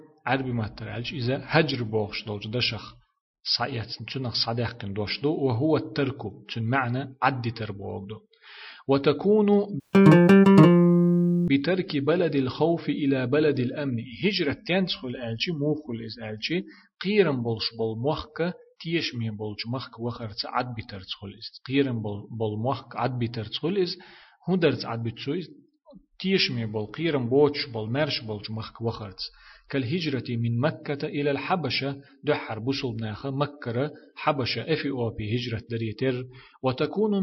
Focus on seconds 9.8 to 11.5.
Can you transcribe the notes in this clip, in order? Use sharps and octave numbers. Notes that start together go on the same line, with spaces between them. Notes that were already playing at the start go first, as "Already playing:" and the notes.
G3
D#3
F3
G3
G3
D#3
F3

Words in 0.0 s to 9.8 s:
عربي ما ترعلش إذا هجر بوغش دوج دشخ صعيات تنخ صديق دوش دو وهو الترك تن معنى عد تربوغ دو وتكون